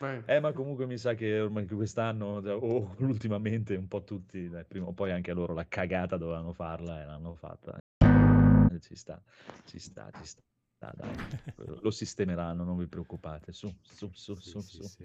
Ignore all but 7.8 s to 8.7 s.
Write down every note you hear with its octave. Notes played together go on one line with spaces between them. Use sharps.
G#1 G#2 B3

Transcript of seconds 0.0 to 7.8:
Eh, ma comunque mi sa che ormai quest'anno, o ultimamente, un po' tutti, dai, prima o poi anche loro la cagata dovevano farla e l'hanno fatta.